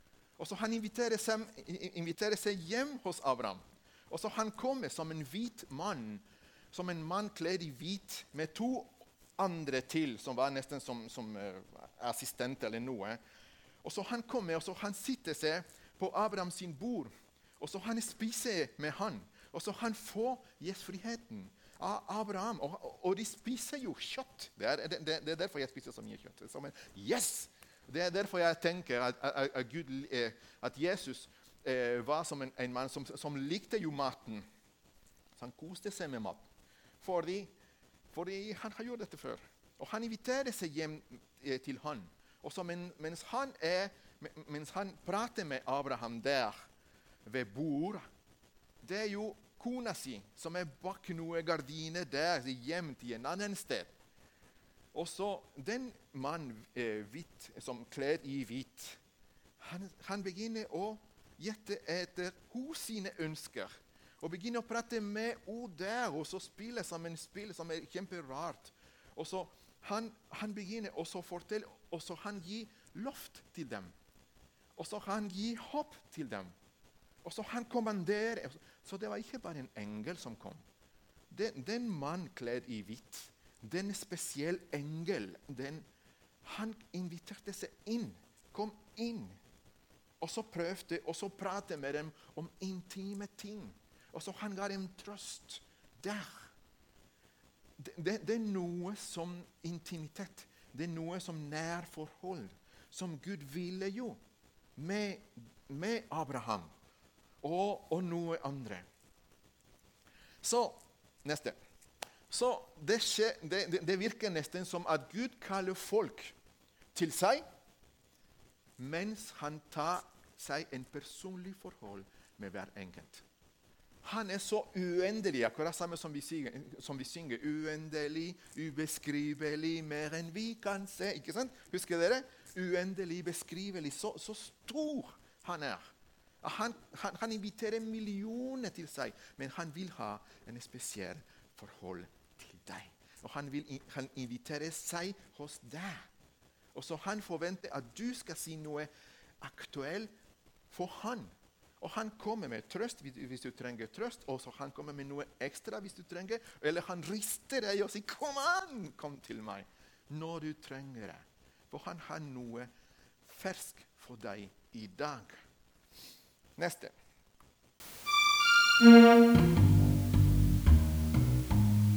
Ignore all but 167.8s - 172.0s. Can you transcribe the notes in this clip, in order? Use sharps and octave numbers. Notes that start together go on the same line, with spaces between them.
D6
F6
A#3
E3 F4
G1
G1 F#2
D#2
B1
G#2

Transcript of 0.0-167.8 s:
Og så Han inviterer seg, inviterer seg hjem hos Abraham. Og så Han kommer som en hvit mann, som en mann kledd i hvit, med to andre til, som var nesten som, som uh, assistent eller noe. Og så Han kommer og så han sitter seg på Abraham sin bord, og så han spiser med han. Og så han får gjestfriheten av Abraham. Og, og, de spiser jo kjøtt. Det er, det, det er, derfor jeg spiser så mye kjøtt. Som en, yes! Det er derfor jeg tenker at, at, at, Gud, eh, at Jesus eh, var som en, en mann som, som, likte jo maten. Så han koste seg med mat. Fordi, fordi han har gjort dette før. Og han inviterer seg hjem eh, til han. Og så men, mens, han er, mens han prater med Abraham der ved bordet Det er jo kona si som er bak noen gardiner der, gjemt i en annen sted. Og så den mannen eh, hvit, som kledd i hvitt, han, han, begynner å gjette etter hos sine ønsker. Og begynner å prate med henne der, og så spille sammen spill som er kjemperart. Og så han, han begynner å fortelle, og så han gir loft til dem. Og så han gir håp til dem. Og så han kommanderer. Så det var ikke bare en engel som kom. Den, den mann kledd i hvitt, den spesielle engel, den, han inviterte seg inn. Kom inn. Og så prøvde og så prate med dem om intime ting. Og så han ga dem trøst der. Det, det, det, er noe som intimitet. Det er noe som nærforhold. Som Gud ville jo med, med Abraham og, og noe andre. Så neste. Så det, skje, det, det, virker nesten som at Gud kaller folk til seg, mens han tar seg en personlig forhold med hver enkelt. Han er så uendelig, akkurat samme som vi, synger, som vi synger. Uendelig, ubeskrivelig, mer enn vi kan se. ikke sant? Husker dere? Uendelig, beskrivelig. Så, så stor han er. Han, han, han, inviterer millioner til seg, men han vil ha en spesiell forhold til deg. Og Han vil han inviterer seg hos deg. Og så Han forventer at du skal si noe aktuelt for han. Og han kommer med trøst hvis du trenger trøst, og han kommer med noe ekstra hvis du trenger. Eller han rister deg og sier 'Kom an, kom til meg' når du trenger det. For han har noe ferskt for deg i dag. Neste.